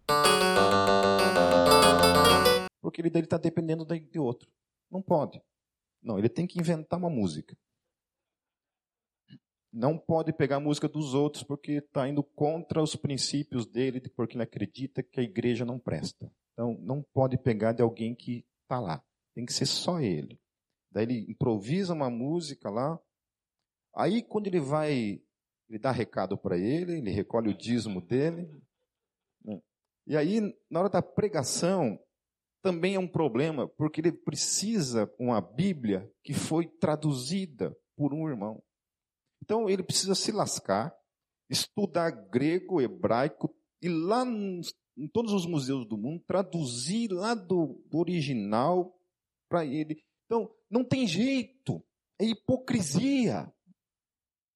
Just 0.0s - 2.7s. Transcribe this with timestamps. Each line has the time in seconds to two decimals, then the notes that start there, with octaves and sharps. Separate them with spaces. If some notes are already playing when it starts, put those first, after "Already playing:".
0.09 D3
0.24 F#3 G#4
0.41 F#3
0.56 G2
0.71 G2
0.87 G2
1.03 G2
1.19 F#3
1.36 F2
1.52 F2
1.66 D3
1.71 A4
1.82 F2 G#4
1.99 F2 A4
2.15 D3
2.25 A#4
2.29 F#3
2.45 B4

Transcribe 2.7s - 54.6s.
Porque ele está dependendo de outro. Não pode. Não, ele tem que inventar uma música. Não pode pegar a música dos outros porque está indo contra os princípios dele, porque ele acredita que a igreja não presta. Então, não pode pegar de alguém que está lá. Tem que ser só ele. Daí ele improvisa uma música lá. Aí, quando ele vai, ele dá recado para ele, ele recolhe o dízimo dele. Né? E aí, na hora da pregação, também é um problema, porque ele precisa uma Bíblia que foi traduzida por um irmão. Então ele precisa se lascar, estudar grego, hebraico, e lá em todos os museus do mundo, traduzir lá do, original para ele. Então, não tem jeito. É hipocrisia.